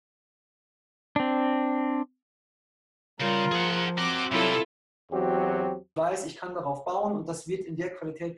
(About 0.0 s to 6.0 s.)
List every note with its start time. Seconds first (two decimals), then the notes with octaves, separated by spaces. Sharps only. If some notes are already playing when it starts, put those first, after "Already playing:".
1.16 C4 D4
3.21 C#3 G3 F4 A#4
3.52 F3 G#4 F#5
3.98 C4 F#4 A#4 D6
4.31 C3 F#3 G3 E4 F4 A4
5.11 E2 F#3 C4 F#4 G4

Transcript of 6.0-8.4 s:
weiß, ich kann darauf bauen und das wird in der Qualität,